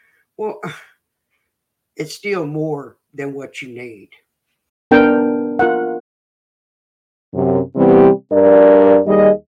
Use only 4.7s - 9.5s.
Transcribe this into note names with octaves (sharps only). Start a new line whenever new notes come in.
B3 D4 A#4 G5
F4 A#4 F#5
F#2 C3
C3 E3 G3 B3 G4
G2 A#4 D5
D#2 G3 G#4 D#5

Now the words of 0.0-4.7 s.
Well, it's still more than what you need.